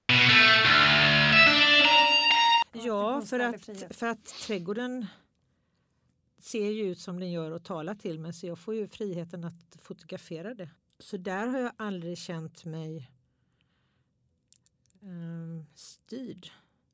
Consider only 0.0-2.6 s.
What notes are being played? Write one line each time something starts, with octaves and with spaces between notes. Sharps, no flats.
B2
A3
D2
E5
D4
A#5
A#5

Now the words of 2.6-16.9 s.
Ja, för att, för att trädgården ser ju ut som den gör och talar till mig så jag får ju friheten att fotografera det. Så där har jag aldrig känt mig um, styrd.